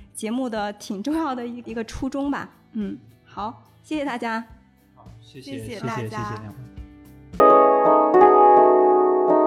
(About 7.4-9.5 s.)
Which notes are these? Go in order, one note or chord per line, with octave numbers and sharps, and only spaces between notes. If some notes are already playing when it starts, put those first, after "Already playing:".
Already playing: A3 B3 C#4 E4 G#4 B4 D#5
C#5
A3 D#4
F#4
G#4
A3 D#4
A3 D#4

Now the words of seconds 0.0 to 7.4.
节目的挺重要的一一个初衷吧。嗯，好，谢谢大家。好，谢谢谢谢大家。